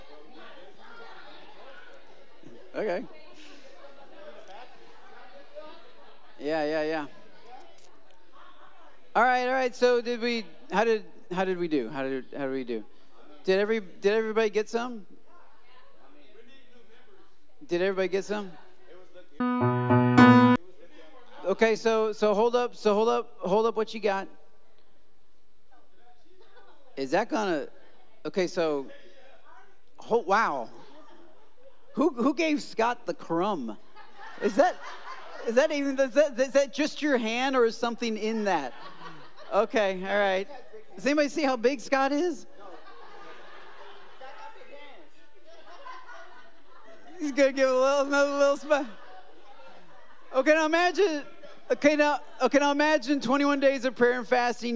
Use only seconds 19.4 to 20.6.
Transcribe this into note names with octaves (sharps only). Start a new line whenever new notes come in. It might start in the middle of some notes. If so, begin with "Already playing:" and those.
Already playing: B3
B2
B2
A#2 B3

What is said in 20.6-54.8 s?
Okay, so so hold up, so hold up, hold up what you got. Is that gonna? Okay, so, oh, wow. Who who gave Scott the crumb? Is that is that even is that, is that just your hand or is something in that? Okay, all right. Does anybody see how big Scott is? He's gonna give a little, another little spot. Okay, now imagine. Okay, now, okay, now imagine 21 days of prayer and fasting.